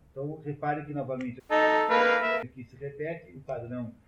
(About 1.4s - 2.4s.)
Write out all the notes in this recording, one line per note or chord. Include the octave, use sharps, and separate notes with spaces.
D#4 A4
A#3 B4 F5
E5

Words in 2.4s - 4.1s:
aqui se repete o padrão